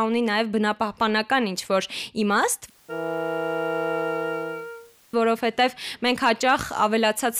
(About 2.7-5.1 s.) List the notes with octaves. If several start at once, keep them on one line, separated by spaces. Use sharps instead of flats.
E3 A#4